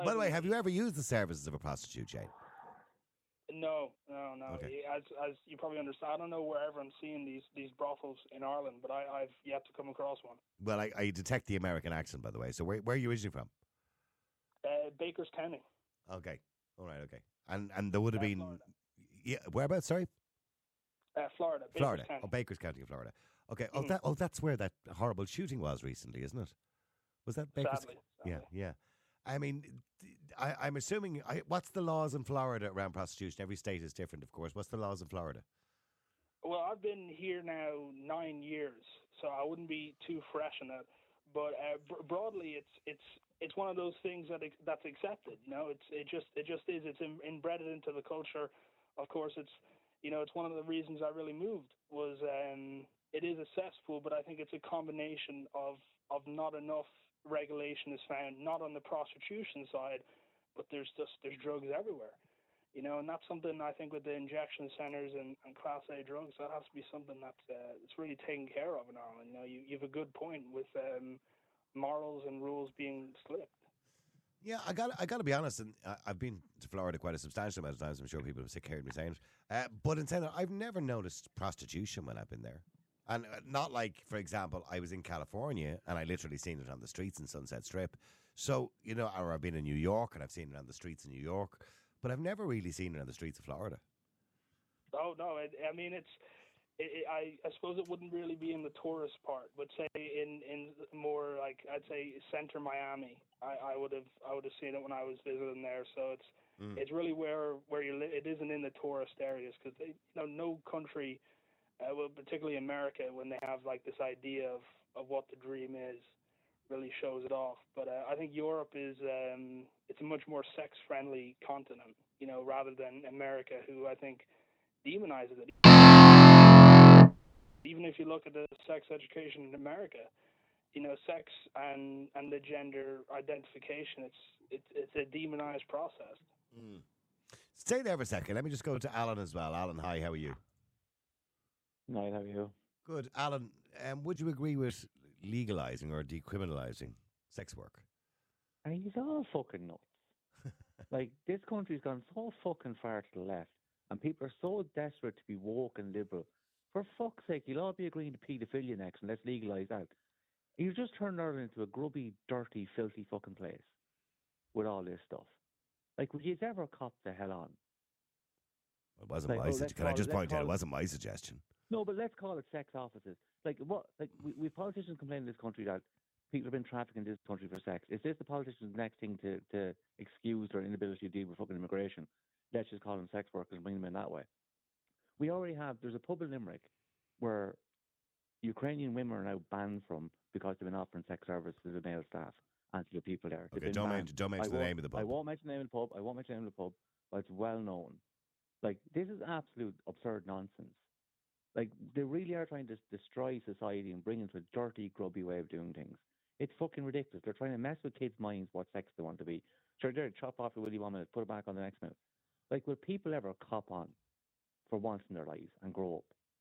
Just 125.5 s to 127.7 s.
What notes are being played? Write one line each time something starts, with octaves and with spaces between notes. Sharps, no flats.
C3 F3